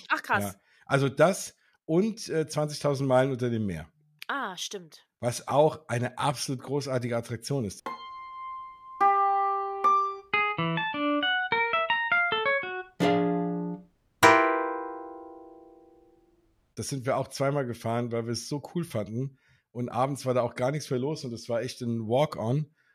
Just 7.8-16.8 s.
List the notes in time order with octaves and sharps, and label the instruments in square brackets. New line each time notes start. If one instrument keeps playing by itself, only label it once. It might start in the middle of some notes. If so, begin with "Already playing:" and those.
[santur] C6
G4
D6
[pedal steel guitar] G#4
E3
A5
D4
F#5
A#4
E5
A#5
F5
A4
C#5
F#4
[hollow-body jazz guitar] F3 D4 G#4 F5
[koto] E4 F4 G4 A#4 B4